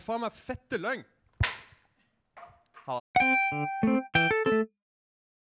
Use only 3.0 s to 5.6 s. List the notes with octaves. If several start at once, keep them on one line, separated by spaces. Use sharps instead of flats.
F#5
C4 G5
D3
A3 C4
E3 G5
A4
C4 A4
A3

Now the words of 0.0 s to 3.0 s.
er faen meg fette løgn. Ha